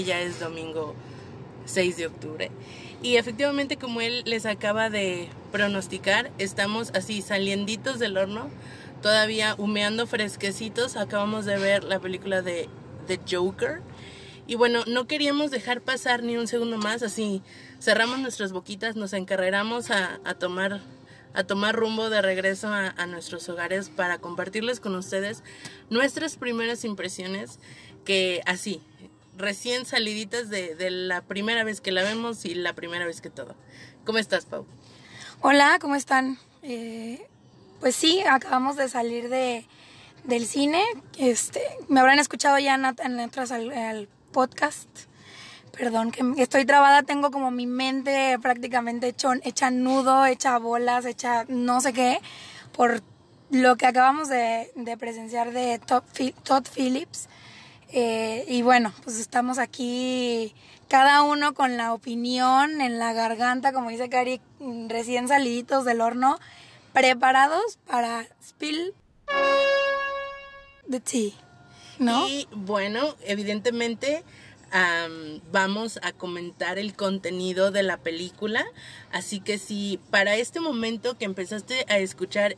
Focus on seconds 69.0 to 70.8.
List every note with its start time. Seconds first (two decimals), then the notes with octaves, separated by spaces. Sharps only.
69.28 G3 C#4 F4 C#5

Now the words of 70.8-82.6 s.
the tea, ¿no? Y bueno, evidentemente am, vamos a comentar el contenido de la película. Así que si para este momento que empezaste a escuchar